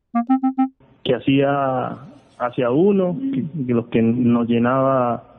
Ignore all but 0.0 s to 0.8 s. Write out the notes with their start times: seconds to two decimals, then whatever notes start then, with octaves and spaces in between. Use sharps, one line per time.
0.15 A#3
0.29 C4
0.43 C4
0.58 C4